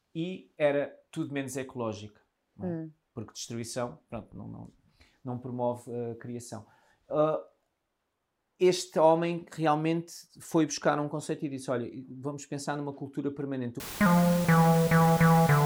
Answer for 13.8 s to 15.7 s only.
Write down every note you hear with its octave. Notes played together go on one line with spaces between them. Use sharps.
G#3
F3
E3
E3
E3
D3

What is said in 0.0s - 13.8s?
e era tudo menos ecológica. É? Hum. Porque destruição, pronto, não, não, não promove a criação. uh, este homem realmente foi buscar um conceito e disse: Olha, vamos pensar numa cultura permanente.